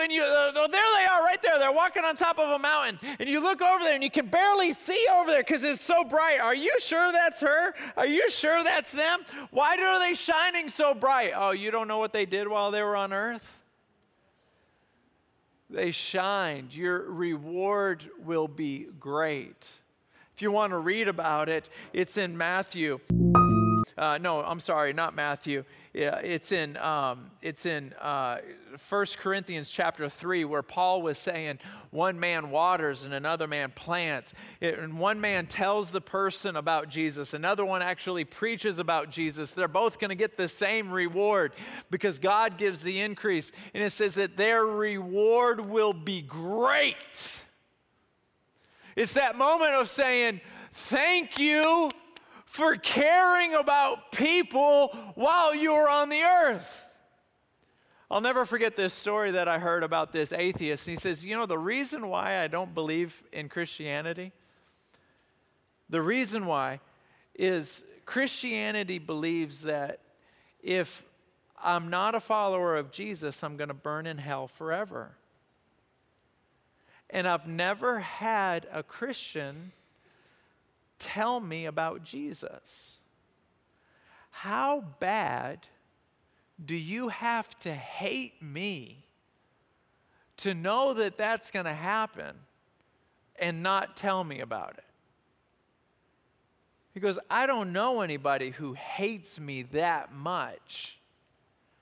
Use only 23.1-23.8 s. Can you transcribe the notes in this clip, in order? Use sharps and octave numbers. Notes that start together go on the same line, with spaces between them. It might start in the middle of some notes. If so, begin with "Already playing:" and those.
Already playing: A#1
F3
D#6
A2